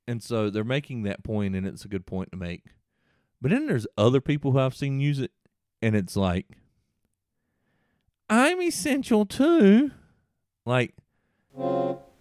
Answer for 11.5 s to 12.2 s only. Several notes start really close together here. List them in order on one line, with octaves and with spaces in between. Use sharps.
C#3 C4 F#3 F4